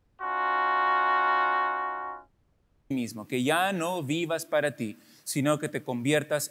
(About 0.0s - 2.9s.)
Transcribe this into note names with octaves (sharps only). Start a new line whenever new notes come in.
C#4 D#4 F4 F#4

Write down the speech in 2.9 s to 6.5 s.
mismo, que ya no vivas para ti, sino que te conviertas